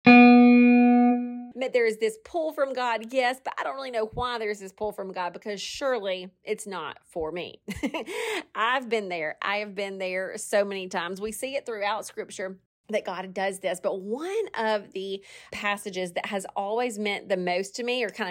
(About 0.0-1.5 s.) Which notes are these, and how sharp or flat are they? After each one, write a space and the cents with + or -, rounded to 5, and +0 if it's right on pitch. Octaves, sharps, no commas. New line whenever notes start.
B3 -25